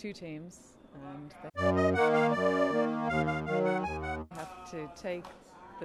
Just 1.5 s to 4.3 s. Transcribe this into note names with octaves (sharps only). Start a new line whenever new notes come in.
F#2 D5
D#5
D#3 A#3 F#5
F5
F#2 D5
D#3 A#3
D#2 F5
F5
D#3 F#3 F5
F#5
D#2 G#5
F#5